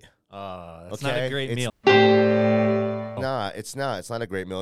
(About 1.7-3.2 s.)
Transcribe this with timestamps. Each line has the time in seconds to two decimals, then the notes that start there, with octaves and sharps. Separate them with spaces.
1.87 A2 G4 C5 D5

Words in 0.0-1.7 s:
meat? Uh, that's not a great meal.